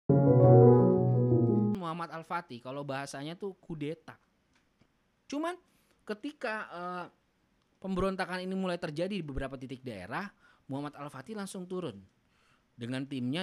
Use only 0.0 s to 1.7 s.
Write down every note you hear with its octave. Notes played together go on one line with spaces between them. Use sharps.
C#3
B2 B4
B2 C#5
A#4
B3
G#4
F#3
B2
B3
A#2
G#3